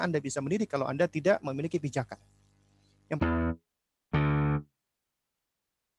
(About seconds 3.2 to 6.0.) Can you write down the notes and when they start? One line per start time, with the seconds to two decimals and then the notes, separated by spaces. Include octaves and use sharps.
3.21 E2 E3
4.13 D2 D3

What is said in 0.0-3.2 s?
Anda bisa mendidik kalau Anda tidak memiliki pijakan? Yang